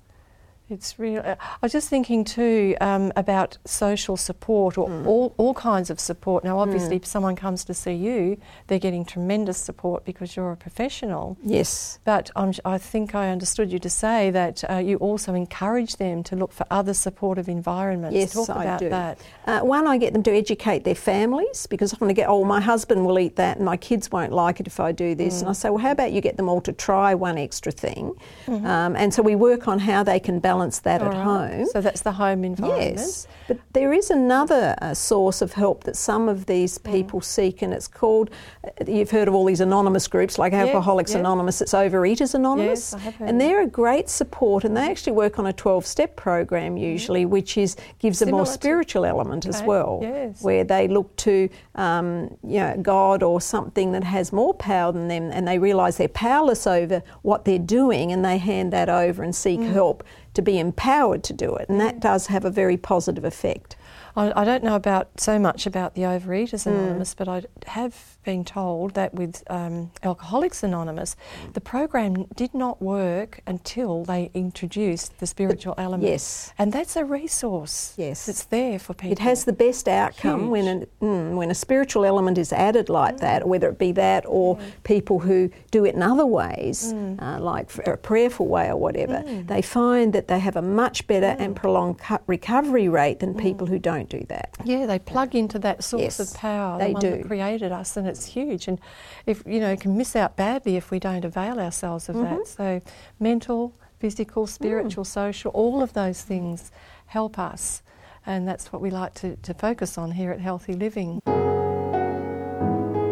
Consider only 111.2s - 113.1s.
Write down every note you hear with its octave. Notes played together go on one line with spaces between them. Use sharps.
F#2 C#3 F#3 B3 G#4
F#4
G#2 E3 B3
G#4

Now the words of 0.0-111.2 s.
it's real. uh, I was just thinking too um, about social support or Mm. all, all kinds of support. Now, obviously, if someone comes to see you, they're getting tremendous support because you're a professional. Yes. But I'm, I think I understood you to say that uh, you also encourage them to look for other supportive environments. Yes, Talk I about do. that. Uh, one, I get them to educate their families because often they get, oh, my husband will eat that and my kids won't like it if I do this. And I say, well, how about you get them all to try one extra thing? Um, and so we work on how they can balance that All at right. home. So that's the home environment. Yes, but there is another uh, source of help that some of these Mm. people seek, and it's called. Uh, you've heard of all these anonymous groups like Alcoholics yeah. Anonymous. It's Overeaters Anonymous, Yes, I have heard and they're a great support, and they actually work on a twelve-step program usually, which is gives a more Mm. Similar to- spiritual element as well, yes. where they look to um, you know God or something that has more power than them, and they realise they're powerless over what they're doing, and they hand that over and seek Mm. help to be empowered to do it, and that does have a very positive effect. I, I don't know about so much about the Overeaters Mm. Anonymous, but I have been told that with um, Alcoholics Anonymous, mm. the program did not work until they introduced the spiritual element. yes. and that's a resource. Yes. it's there for people. It has the best outcome Huge. when a, mm, when a spiritual element is added like mm. that, whether it be that or mm. people who do it in other ways, uh, like a prayerful way or whatever. They find that they have a much better and prolonged recovery rate than people who don't do that. Yeah, they plug into that source Yes, of power, they the do. that created us, and it's huge. And if you know, can miss out badly if we don't avail ourselves of Mm-hmm. that. So, mental, physical, spiritual, social, all of those things help us, and that's what we like to, to focus on here at Healthy Living.